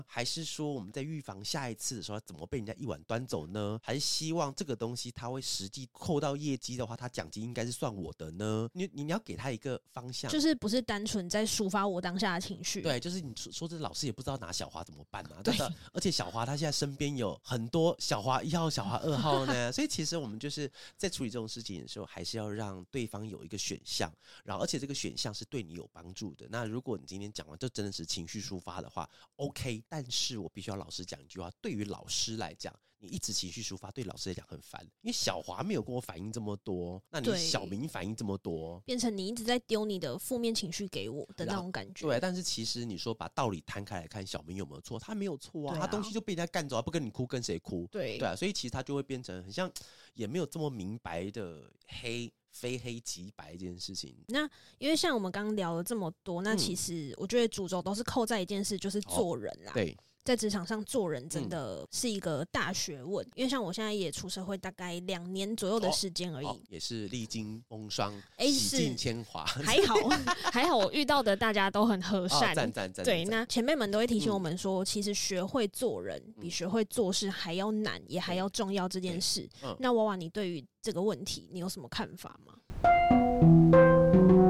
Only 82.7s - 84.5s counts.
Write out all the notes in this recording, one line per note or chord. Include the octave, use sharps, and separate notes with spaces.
F5
B3
E3
C5
F#3
F#4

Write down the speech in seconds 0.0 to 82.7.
还是说我们在预防下一次的时候，怎么被人家一碗端走呢？还是希望这个东西他会实际扣到业绩的话，他奖金应该是算我的呢？你你要给他一个方向，就是不是单纯在抒发我当下的情绪？对，就是你说说这老师也不知道拿小华怎么办啊？对的，而且小华他现在身边有很多小华一号、小华二号呢， 所以其实我们就是在处理这种事情的时候，还是要让对方有一个选项，然后而且这个选项是对你有帮助的。那如果你今天讲完这真的是情绪抒发的话，OK，但是我必须要老实讲一句话，对于老师来讲，你一直情绪抒发，对老师来讲很烦，因为小华没有跟我反应这么多，那你小明反应这么多，变成你一直在丢你的负面情绪给我的那种感觉。对，但是其实你说把道理摊开来看，小明有没有错？他没有错啊，啊他东西就被人家干走，不跟你哭，跟谁哭？对对啊，所以其实他就会变成很像，也没有这么明白的黑。非黑即白这件事情，那因为像我们刚刚聊了这么多，那其实我觉得主轴都是扣在一件事，就是做人啦。哦、对。在职场上做人真的是一个大学问，嗯、因为像我现在也出社会大概两年左右的时间而已，哦哦，也是历经风霜，哎，洗尽铅华，还好还好，我遇到的大家都很和善，赞赞赞。对，那前辈们都会提醒我们说，嗯、其实学会做人比学会做事还要难，嗯、也还要重要这件事。嗯、那娃娃，你对于这个问题，你有什么看法吗？